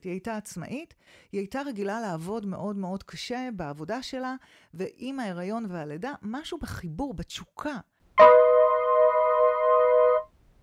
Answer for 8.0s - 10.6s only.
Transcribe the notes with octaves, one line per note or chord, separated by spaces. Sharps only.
B4 D#5 C6